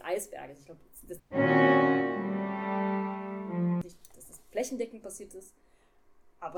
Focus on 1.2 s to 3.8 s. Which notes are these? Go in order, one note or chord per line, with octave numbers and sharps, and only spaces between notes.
A#2 D#3 C4 C#4 F#4
G3 A3
F3